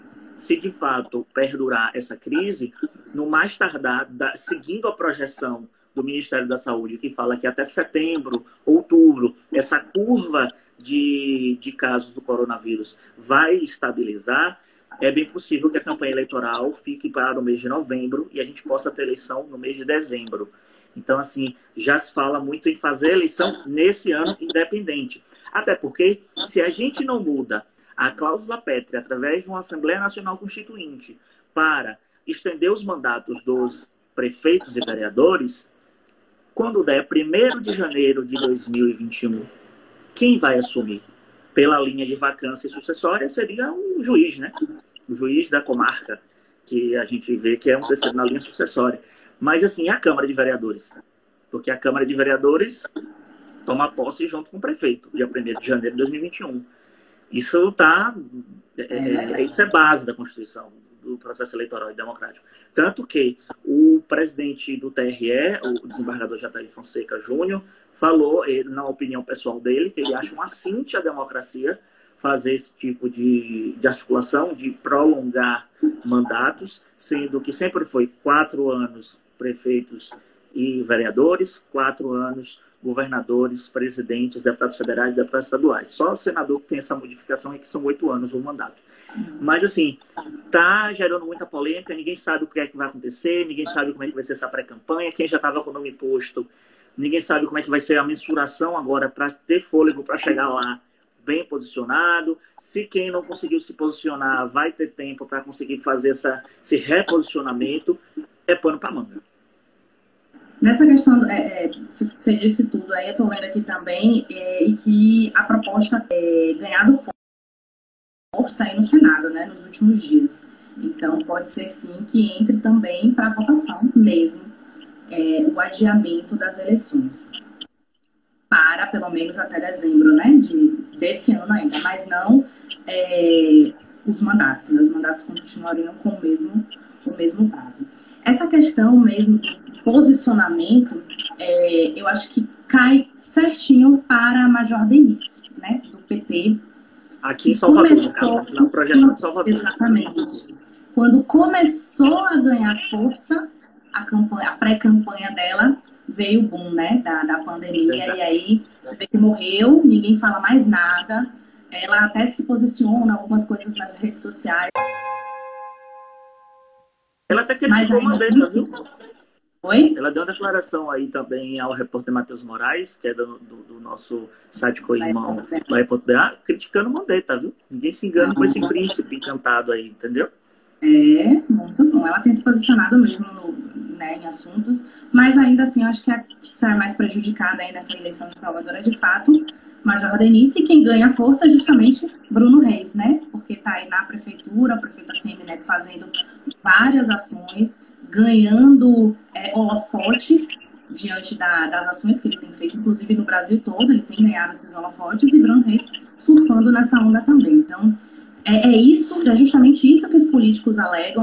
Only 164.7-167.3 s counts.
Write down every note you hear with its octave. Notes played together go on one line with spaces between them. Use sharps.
C5 G#5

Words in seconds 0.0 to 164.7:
se de fato perdurar essa crise, no mais tardar, da, seguindo a projeção do Ministério da Saúde, que fala que até setembro, outubro, essa curva de, de casos do coronavírus vai estabilizar, é bem possível que a campanha eleitoral fique para o mês de novembro e a gente possa ter eleição no mês de dezembro. Então, assim, já se fala muito em fazer eleição nesse ano independente. Até porque, se a gente não muda a cláusula pétrea através de uma Assembleia Nacional Constituinte para estender os mandatos dos prefeitos e vereadores, quando der 1 de janeiro de 2021, quem vai assumir? Pela linha de vacância sucessória seria o juiz, né? Juiz da comarca, que a gente vê que é um terceiro na linha sucessória. Mas, assim, a Câmara de Vereadores. Porque a Câmara de Vereadores toma posse junto com o prefeito, dia 1 de janeiro de 2021. Isso tá, é, é, isso é base da Constituição, do processo eleitoral e democrático. Tanto que o presidente do TRE, o desembargador Jataí Fonseca Júnior, falou, na opinião pessoal dele, que ele acha uma cinte a democracia fazer esse tipo de, de articulação, de prolongar mandatos, sendo que sempre foi quatro anos prefeitos e vereadores, quatro anos governadores, presidentes, deputados federais, deputados estaduais. Só o senador que tem essa modificação é que são oito anos o mandato. Mas, assim, tá gerando muita polêmica, ninguém sabe o que é que vai acontecer, ninguém sabe como é que vai ser essa pré-campanha, quem já estava com o nome posto, ninguém sabe como é que vai ser a mensuração agora para ter fôlego para chegar lá bem posicionado. Se quem não conseguiu se posicionar vai ter tempo para conseguir fazer essa, esse reposicionamento, é pano para manga. Nessa questão, é, é, você disse tudo, aí eu estou lendo aqui também, é, e que a proposta é ganhado força aí no Senado, né, nos últimos dias. Então, pode ser sim que entre também para votação mesmo é, o adiamento das eleições. Para pelo menos até dezembro, né, de, desse ano ainda, mas não é, os mandatos, né, os mandatos continuariam com o mesmo, o mesmo prazo. Essa questão mesmo de posicionamento, é, eu acho que cai certinho para a Major Denise, né, do PT. Aqui em Salvador, começou, na projeção de Salvador. Exatamente. Quando começou a ganhar força, a, campanha, a pré-campanha dela, veio o boom, né, da, da pandemia, e aí você vê que morreu, ninguém fala mais nada, ela até se posiciona algumas coisas nas redes sociais.